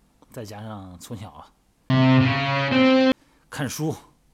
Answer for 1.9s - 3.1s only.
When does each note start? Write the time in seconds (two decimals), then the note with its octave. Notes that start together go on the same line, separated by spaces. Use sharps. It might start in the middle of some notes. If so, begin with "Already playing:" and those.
Already playing: C3
2.21 C#3
2.72 C4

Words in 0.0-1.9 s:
再加上从小啊